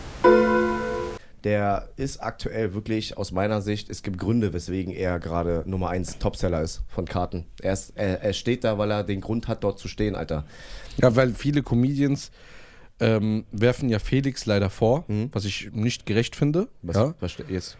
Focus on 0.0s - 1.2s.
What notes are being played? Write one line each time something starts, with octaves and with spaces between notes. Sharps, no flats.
A3 F4 B4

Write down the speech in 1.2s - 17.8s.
Der ist aktuell wirklich aus meiner Sicht, es gibt Gründe, weswegen er gerade Nummer 1 Topseller ist von Karten. Er, ist, er, er steht da, weil er den Grund hat, dort zu stehen, Alter. Ja, weil viele Comedians ähm, werfen ja Felix leider vor, was ich nicht gerecht finde, Was, ja, was, jetzt